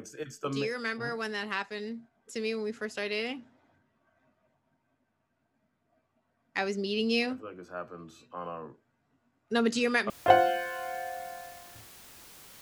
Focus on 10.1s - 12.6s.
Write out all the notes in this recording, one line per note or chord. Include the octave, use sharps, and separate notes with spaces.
F4 C5 F#5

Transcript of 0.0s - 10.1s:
It's it's the Do you remember mm-hmm. when that happened to me when we first started dating? I was meeting I you. feel like this happens on a No, but do you remember?